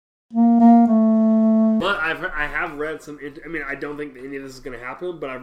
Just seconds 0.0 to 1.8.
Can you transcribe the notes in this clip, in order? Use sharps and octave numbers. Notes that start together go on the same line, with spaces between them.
A#3
A#3
A3